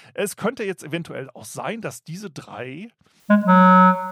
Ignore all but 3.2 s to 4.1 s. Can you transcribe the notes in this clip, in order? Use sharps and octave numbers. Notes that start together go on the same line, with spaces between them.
G#3
F#3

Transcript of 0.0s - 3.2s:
es könnte jetzt eventuell auch sein, dass diese drei,